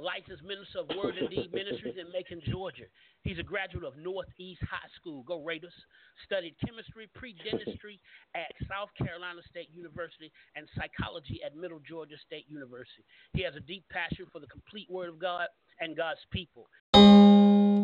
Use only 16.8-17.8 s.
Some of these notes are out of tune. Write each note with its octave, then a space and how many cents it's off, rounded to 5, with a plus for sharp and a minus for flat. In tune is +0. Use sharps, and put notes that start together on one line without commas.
G#3 -35 C5 +30 B5 +45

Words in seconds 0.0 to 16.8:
licensed minister of Word and Deed Ministries in Macon, Georgia. He's a graduate of Northeast High School, go Raiders. Studied chemistry, pre-dentistry at South Carolina State University and psychology at Middle Georgia State University. He has a deep passion for the complete Word of God and God's people.